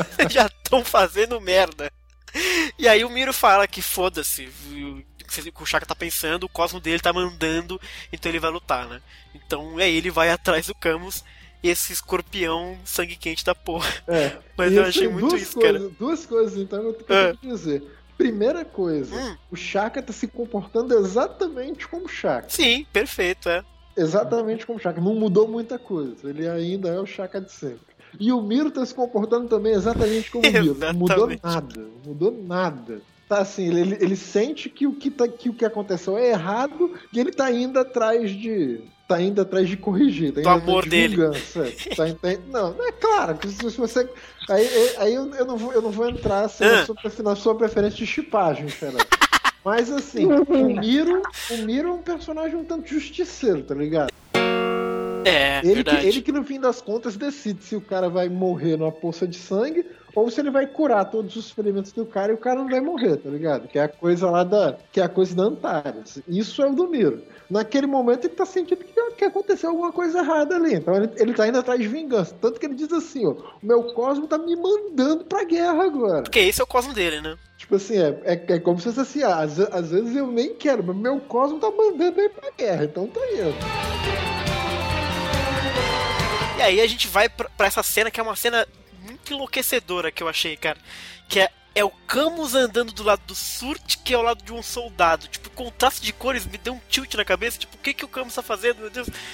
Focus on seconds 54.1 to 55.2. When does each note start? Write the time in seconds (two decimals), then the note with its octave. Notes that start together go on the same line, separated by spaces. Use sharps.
54.34 F#3 A#3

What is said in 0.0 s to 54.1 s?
já estão fazendo merda. E aí o Miro fala que foda-se, o Shaka tá pensando, o cosmo dele tá mandando, então ele vai lutar, né? Então aí ele vai atrás do Camus, esse escorpião sangue quente da porra. É, Mas eu tem achei muito isso, coisas, cara. Duas coisas, então, eu É. tenho que dizer. Primeira coisa, Hum. o Shaka tá se comportando exatamente como o Shaka. Sim, perfeito, é. Exatamente como o Shaka. Não mudou muita coisa. Ele ainda é o Shaka de sempre. E o Miro tá se comportando também exatamente como o Miro. Não mudou nada. Não mudou nada. Tá assim, ele, ele- sente que o que, tá, que o que aconteceu é errado e ele tá indo atrás de. Tá indo atrás de corrigir. Tá Do indo atrás amor de dele. Vingança. Tá, ent- não, é claro, que se, se você. Aí, aí- eu, eu não vou, eu não vou entrar assim, na, Ah. sua, na sua preferência de chipagem, Fernando. Mas assim, o Miro, o Miro é um personagem um tanto justiceiro, tá ligado?